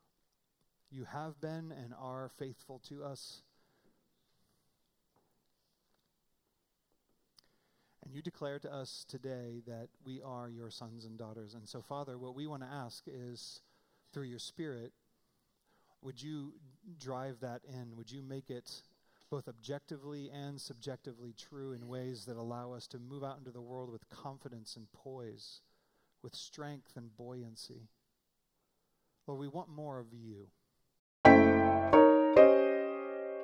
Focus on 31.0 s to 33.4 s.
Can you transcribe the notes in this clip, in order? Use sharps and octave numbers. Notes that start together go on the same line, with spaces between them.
F#1 A3 E4 C5 G5 B6
D#4 A#4 C#5
C#4 G4 C5 D#5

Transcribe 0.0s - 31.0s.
You have been and are faithful to us. And you declare to us today that we are your sons and daughters. And so, Father, what we want to ask is through your Spirit, would you drive that in? Would you make it both objectively and subjectively true in ways that allow us to move out into the world with confidence and poise, with strength and buoyancy? Lord, we want more of you.